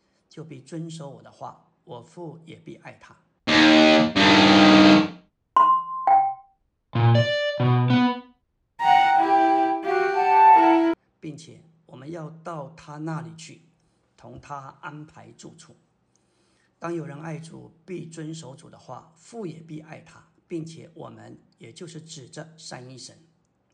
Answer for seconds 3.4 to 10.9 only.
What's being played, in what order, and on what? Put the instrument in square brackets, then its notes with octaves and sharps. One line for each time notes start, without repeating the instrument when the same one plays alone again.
[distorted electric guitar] D#2
G2 D#3
[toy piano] C6
G5
[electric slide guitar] A#2
D5
B2
B3
[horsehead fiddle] F#5 A#5 [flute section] G5
[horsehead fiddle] E4 G4
[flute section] F#4 F5 [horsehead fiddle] G4
[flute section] F#5 A5
[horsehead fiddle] E4 A#4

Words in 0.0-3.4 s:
就必遵守我的话，我父也必爱他，